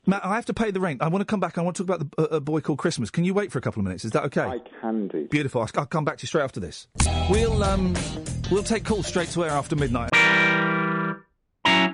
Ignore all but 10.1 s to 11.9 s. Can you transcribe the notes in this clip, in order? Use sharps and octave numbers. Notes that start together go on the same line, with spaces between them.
E3 G3 A#4
F#3 C#4 E4 A#5